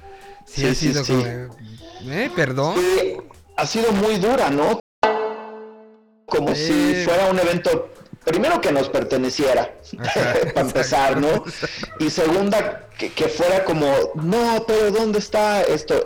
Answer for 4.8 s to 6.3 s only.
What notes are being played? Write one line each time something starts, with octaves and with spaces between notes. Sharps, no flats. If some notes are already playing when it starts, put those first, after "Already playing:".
A3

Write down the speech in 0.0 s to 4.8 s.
sí, Sí, ha sido sí. como, eh, perdón. Sí, ha sido muy dura, ¿no?